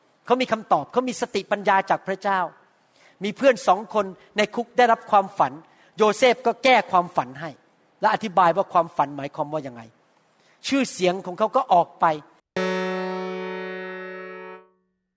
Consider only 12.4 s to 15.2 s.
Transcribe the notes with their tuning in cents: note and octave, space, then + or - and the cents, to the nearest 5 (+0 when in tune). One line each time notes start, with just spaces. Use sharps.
F#3 +0 A4 +0 D5 +0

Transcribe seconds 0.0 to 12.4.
เขามีคำตอบเขามีสติปัญญาจากพระเจ้ามีเพื่อนสองคนในคุกได้รับความฝันโยเซฟก็แก้ความฝันให้และอธิบายว่าความฝันหมายความว่ายังไงชื่อเสียงของเขาก็ออกไป